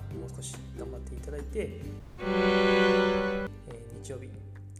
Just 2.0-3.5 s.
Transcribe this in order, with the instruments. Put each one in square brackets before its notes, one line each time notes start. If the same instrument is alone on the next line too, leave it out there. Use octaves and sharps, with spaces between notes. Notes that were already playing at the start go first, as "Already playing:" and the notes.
[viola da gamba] F#3 G3 B4